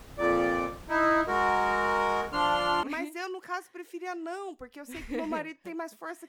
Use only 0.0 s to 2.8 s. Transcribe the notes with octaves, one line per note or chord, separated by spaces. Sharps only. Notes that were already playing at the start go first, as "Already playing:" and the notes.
F2 A#2 D5
D#4 E4
G#3 F#4 A#4
F3 D4 C6 F6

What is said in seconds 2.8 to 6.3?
Mas eu, no caso, preferia não, porque eu sei que meu marido tem mais força